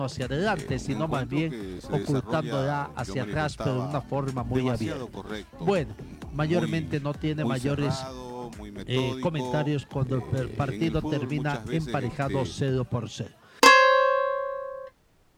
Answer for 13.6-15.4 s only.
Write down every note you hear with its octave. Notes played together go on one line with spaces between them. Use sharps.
C5 C#5